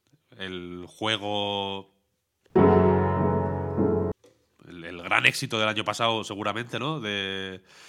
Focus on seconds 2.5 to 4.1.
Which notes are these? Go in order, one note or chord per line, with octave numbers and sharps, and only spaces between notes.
F#2 C#3 E3 F#3 A3 F#4
F#2 C#3 E3 A3
F#2 C#3 E3 F3 A3 F4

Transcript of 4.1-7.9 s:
el, gran éxito del año pasado seguramente, ¿no? De